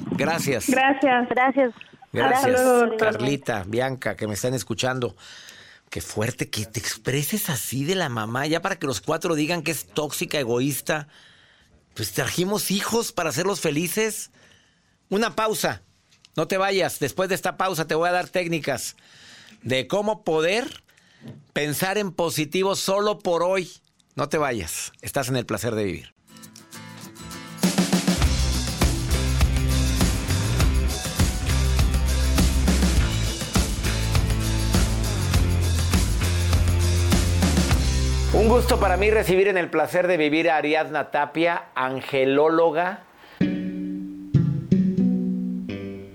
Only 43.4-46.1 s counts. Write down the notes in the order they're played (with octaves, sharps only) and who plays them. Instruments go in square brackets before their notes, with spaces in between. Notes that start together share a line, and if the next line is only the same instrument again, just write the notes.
[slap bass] F#3 D4
C#3 E3
D2 F#3
F#3 B3
G2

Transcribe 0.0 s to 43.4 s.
Gracias. Gracias. Gracias. Gracias. Carlita, Bianca, que me están escuchando. Qué fuerte que te expreses así de la mamá, ya para que los cuatro digan que es tóxica, egoísta. Pues trajimos hijos para hacerlos felices. Una pausa. No te vayas. Después de esta pausa te voy a dar técnicas de cómo poder pensar en positivo solo por hoy. No te vayas. Estás en el placer de vivir. Un gusto para mí recibir en el placer de vivir a Ariadna Tapia, angelóloga,